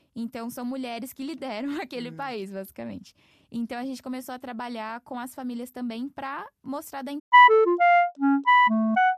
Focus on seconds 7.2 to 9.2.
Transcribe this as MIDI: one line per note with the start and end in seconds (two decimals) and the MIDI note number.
7.33 7.49 83
7.49 7.64 69
7.66 7.74 65
7.80 8.04 77
8.19 8.36 61
8.47 8.68 83
8.69 8.95 57
8.96 9.10 78